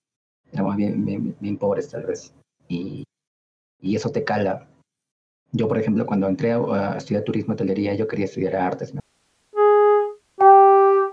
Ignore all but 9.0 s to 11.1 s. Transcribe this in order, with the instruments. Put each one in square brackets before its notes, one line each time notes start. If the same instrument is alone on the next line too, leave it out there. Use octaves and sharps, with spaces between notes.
[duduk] G#4
[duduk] G4 [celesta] G5